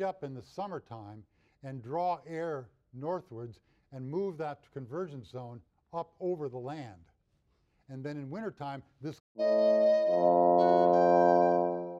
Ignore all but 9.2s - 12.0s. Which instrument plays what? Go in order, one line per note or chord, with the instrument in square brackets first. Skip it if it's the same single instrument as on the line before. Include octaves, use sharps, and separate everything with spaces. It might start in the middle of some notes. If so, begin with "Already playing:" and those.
[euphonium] A2 [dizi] D#5
[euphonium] F2
[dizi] F#4
G5